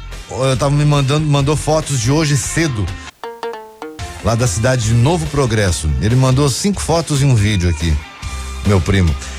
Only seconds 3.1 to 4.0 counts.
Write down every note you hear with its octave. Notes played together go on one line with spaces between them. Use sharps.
A#3
A#3
A3
D#3